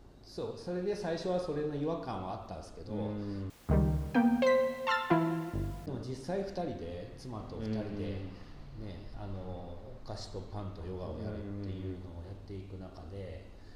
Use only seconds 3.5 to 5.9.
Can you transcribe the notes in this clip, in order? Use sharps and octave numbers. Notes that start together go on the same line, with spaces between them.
C#2 D#3 G3
A#3 B3 G5
C5 B6
A5 C6 E6 F6 A6
E3 E4 F4
G1